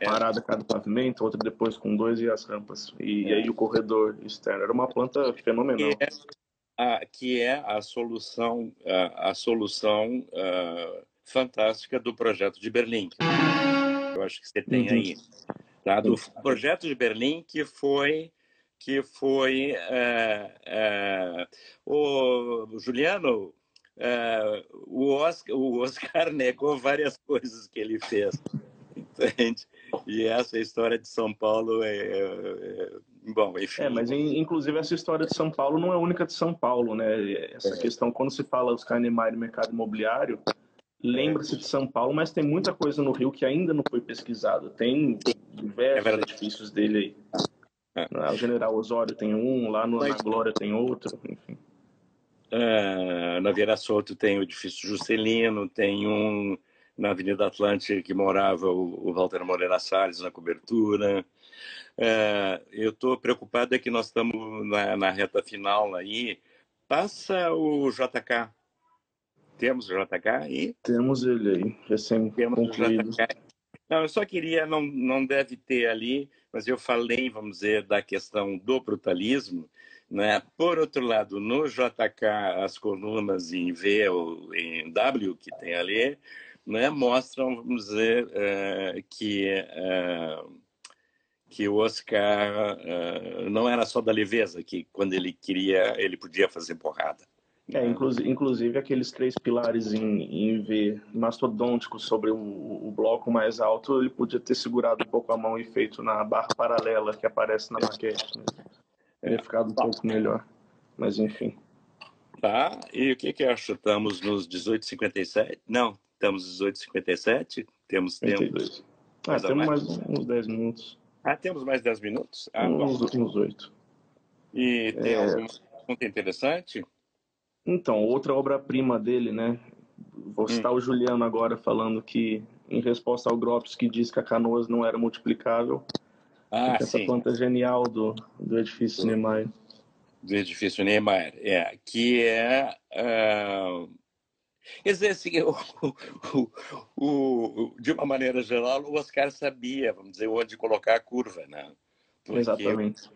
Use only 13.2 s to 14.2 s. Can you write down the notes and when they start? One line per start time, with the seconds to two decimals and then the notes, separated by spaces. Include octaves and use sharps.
13.21 E3
13.30 C#3
13.39 D#3
13.48 C#4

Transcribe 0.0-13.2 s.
parada cada pavimento, outra depois com dois e as rampas. E, é. aí o corredor externo. Era uma planta fenomenal. É, a, que é a solução, a, a solução uh, fantástica do projeto de Berlim, que